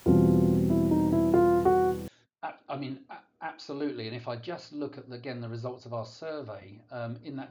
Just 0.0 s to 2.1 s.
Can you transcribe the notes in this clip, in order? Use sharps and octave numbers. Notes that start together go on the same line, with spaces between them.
E2 B2 G3 C4 F4
E4
D#4
E4
F4
F#4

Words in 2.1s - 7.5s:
I mean, absolutely. And if I just look at again the results of our survey um, in that